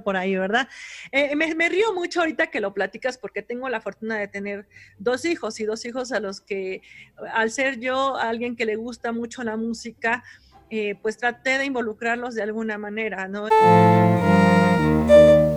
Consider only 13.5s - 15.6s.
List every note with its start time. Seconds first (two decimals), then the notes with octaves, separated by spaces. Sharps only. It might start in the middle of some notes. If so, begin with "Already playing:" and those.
Already playing: A4
13.62 A2 F3
14.20 G2 F3 A#4
14.80 D#2 D#3
15.09 D5